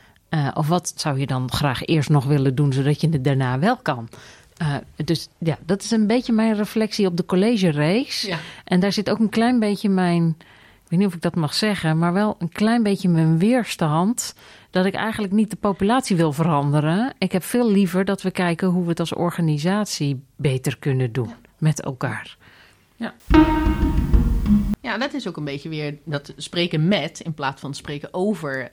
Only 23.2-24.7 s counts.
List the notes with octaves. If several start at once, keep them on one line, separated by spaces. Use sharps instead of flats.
C#4
D#4
D#4
C#4
B3
A#3
G#3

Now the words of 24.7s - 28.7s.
ja, dat is ook een beetje weer dat spreken met in plaats van spreken over